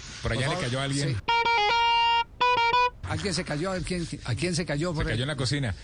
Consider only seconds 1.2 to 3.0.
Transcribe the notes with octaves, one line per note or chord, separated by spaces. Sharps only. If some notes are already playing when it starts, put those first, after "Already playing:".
A#4
A#4
G#4
A#4
B4
A#4
B4